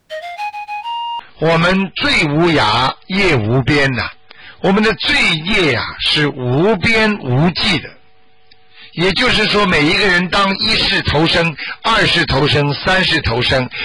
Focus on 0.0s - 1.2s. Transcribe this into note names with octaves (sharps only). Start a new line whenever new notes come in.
D#5
F5
G#5
G#5
G#5
A#5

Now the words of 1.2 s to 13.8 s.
我们罪无涯，业无边呐。我们的罪业呀是无边无际的，也就是说，每一个人当一世投生、二世投生、三世投生，